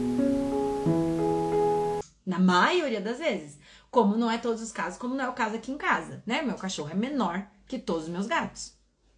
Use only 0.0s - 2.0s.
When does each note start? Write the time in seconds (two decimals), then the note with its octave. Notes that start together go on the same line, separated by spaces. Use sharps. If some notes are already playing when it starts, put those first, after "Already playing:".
Already playing: B2 G#4
0.18 C#4
0.52 G#4
0.86 E3
1.18 G#4
1.52 G#4